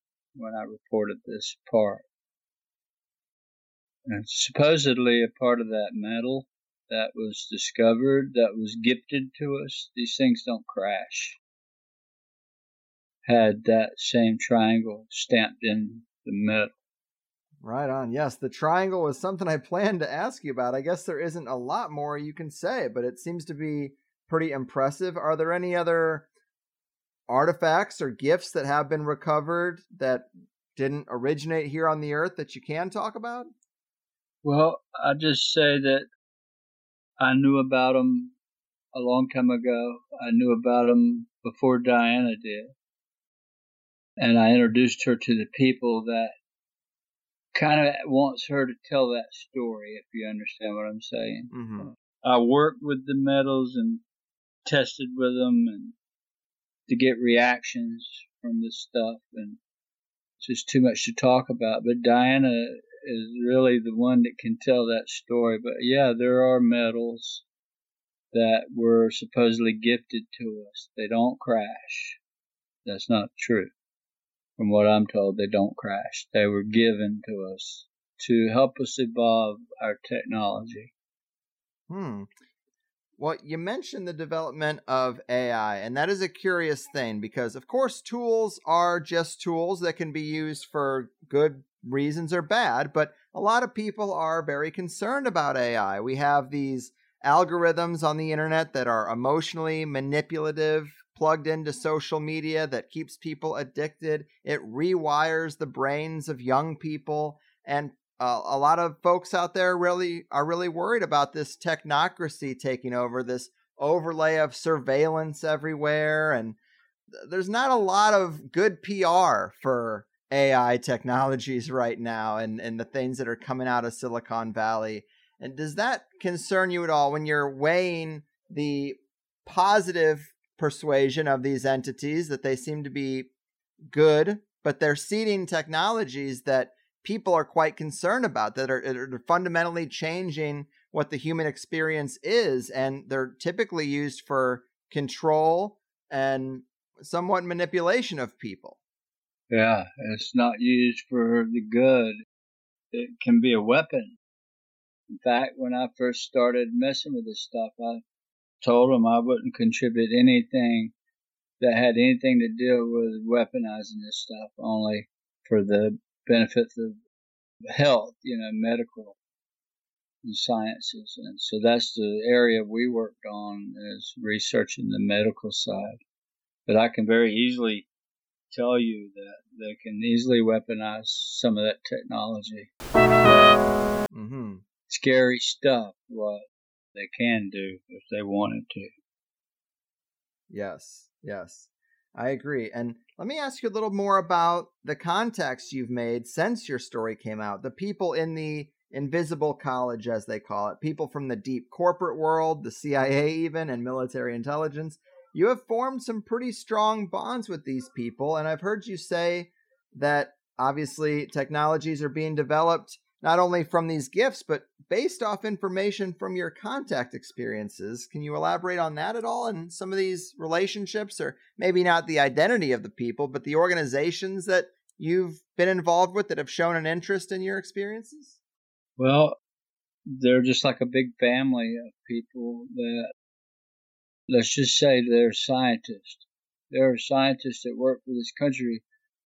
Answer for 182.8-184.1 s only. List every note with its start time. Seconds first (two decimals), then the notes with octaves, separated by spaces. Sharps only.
182.94 B2 A3 D#4 E5
183.09 E5
183.24 G#3 B3 F#4 C#5 D#5 E5